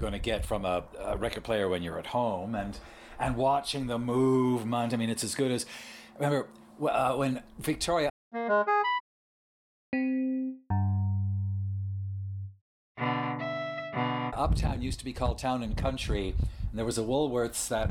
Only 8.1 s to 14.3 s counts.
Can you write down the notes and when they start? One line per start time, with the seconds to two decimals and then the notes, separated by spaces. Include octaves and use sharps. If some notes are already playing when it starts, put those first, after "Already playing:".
8.33 A#3
8.48 G#3
8.67 G#4
8.84 B5
9.93 C4
10.70 G2
12.98 B2 D3
13.40 E5
13.93 B2 D3